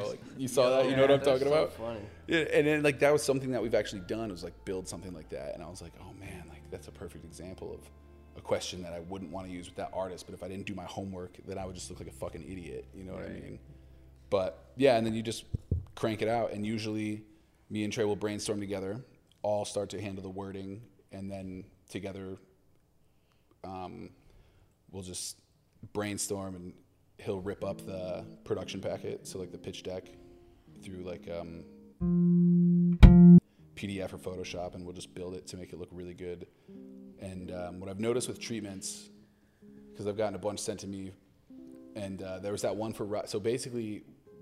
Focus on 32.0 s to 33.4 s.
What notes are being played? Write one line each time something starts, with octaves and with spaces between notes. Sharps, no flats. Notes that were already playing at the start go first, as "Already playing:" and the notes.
Already playing: F3
F3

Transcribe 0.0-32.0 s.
bro like you saw that you know what i'm talking so about funny. yeah, and then like that was something that we've actually done It was like build something like that and i was like oh man like that's a perfect example of a question that i wouldn't want to use with that artist but if i didn't do my homework then i would just look like a fucking idiot you know what i mean? But yeah and then you just crank it out and usually me and trey will brainstorm together all start to handle the wording and then together um, we'll just brainstorm and he'll rip up the production packet so like the pitch deck through like um,